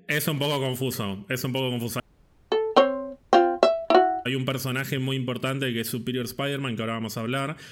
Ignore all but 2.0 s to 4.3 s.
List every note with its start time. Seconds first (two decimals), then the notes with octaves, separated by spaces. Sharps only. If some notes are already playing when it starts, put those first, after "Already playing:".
2.52 A4
2.76 C4 C5 C#5
3.33 C4 F4
3.63 E5
3.90 E4 F#4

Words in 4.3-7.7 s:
Hay un personaje muy importante que es Superior Spider-Man, que ahora vamos a hablar,